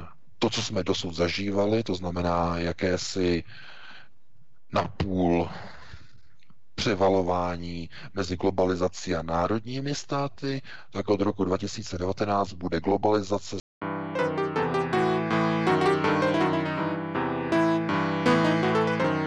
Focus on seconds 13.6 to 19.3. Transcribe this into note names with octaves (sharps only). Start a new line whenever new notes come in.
G2 E3
C5
F#2 D#3 B4
G4
E2 C3 E3 A4
G4
A2 E3 F#4
A2 E3
F#2 D#3 F#4
F#4
G4
G2 D#3 A4
C5
E4
F#2 D#3 F#4
E4
D#4
G2 E3
E2 C3 E3
A2 E3 E4
G2 E3
A2 E3 B3
D#4
A2 E3 F#4
A4
B4
F#2 D#3 C5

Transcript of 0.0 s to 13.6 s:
to, co jsme dosud zažívali, to znamená jakési napůl převalování mezi globalizací a národními státy, tak od roku 2019 bude globalizace